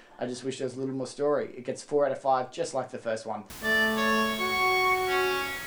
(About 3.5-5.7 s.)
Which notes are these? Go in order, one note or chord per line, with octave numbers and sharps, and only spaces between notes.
A3 D5
C#5
F#4 C#6
C#4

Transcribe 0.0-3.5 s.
I just wish there was a little more story. It gets four out of five, just like the first one.